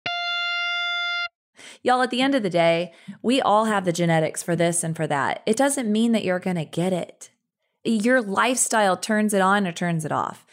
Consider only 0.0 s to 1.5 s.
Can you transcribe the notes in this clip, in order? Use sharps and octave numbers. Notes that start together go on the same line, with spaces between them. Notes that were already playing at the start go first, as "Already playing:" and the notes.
F5